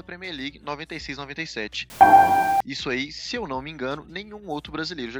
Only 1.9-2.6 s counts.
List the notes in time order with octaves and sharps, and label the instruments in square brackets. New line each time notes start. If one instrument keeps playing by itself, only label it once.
[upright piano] G5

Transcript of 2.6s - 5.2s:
Isso aí, se eu não me engano, nenhum outro brasileiro já